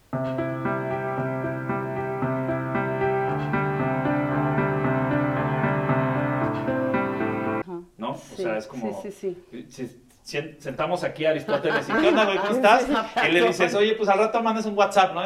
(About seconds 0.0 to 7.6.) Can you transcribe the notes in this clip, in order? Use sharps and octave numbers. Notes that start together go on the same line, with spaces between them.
C3
E4
G3
G4
C3
E4
G3
G4
C3
E4
G3
G4
D2
G3
C3
D4
D2
G3
C3
D4
D2
G3
C3
D4
A2
C4
G3
A2
A2